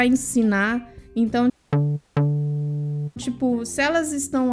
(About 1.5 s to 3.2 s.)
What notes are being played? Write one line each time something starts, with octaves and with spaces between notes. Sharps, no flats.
D3
D3